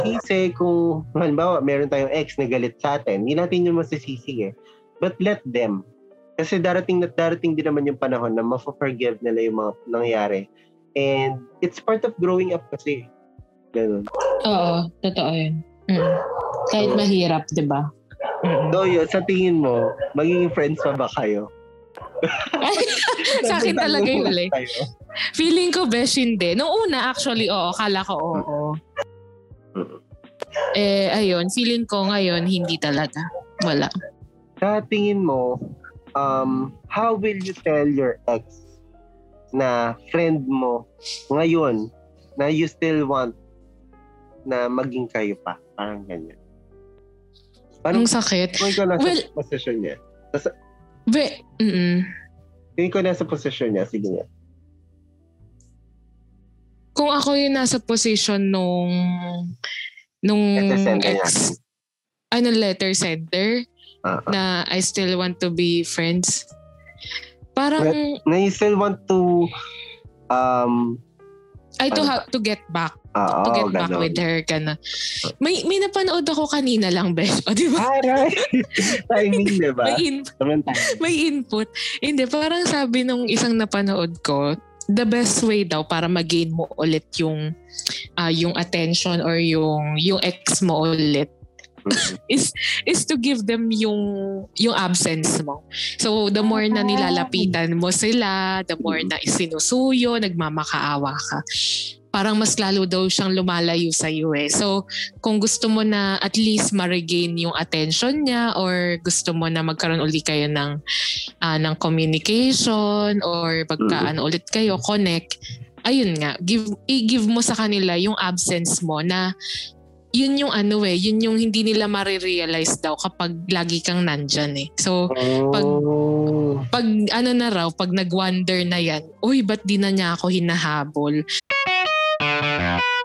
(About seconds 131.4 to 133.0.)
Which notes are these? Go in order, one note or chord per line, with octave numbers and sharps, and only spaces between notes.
C#5
F#4
D#5
D3
D3
F2
B4